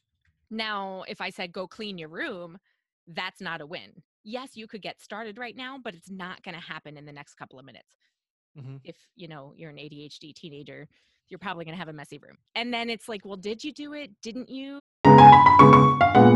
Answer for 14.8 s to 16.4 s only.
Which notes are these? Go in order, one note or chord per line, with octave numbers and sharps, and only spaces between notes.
C#3 G#3 B3 A#5
G#5
B5
B5
C#3 G#3 B3 C#6
C#6
F5
A#2 G#3 B3 F#5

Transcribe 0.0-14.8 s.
now if i said go clean your room that's not a win. Yes, you could get started right now, but it's not going to happen in the next couple of minutes. Mhm. If, you know, you're an ADHD teenager, you're probably going to have a messy room. And then it's like, well, did you do it? Didn't you?